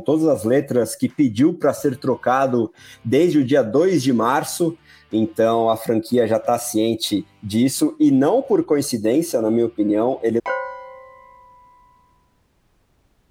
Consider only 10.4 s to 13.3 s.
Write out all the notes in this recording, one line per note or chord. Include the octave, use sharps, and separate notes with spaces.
C5 C#5 G5 B5 C6